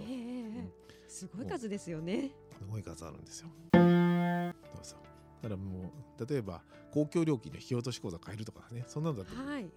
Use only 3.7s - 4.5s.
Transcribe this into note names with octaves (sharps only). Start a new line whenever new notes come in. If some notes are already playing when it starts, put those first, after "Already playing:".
F3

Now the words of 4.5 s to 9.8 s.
そうそうだからもう例えば公共料金の引き落とし口座変えるとかねそんなのだってはい。